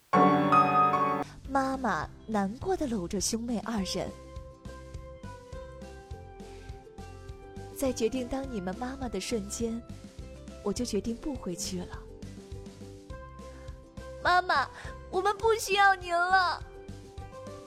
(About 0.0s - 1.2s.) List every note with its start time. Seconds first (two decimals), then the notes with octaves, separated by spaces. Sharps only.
0.13 F#2 D3 G3 B3 C#6
0.52 D#6
0.93 C#6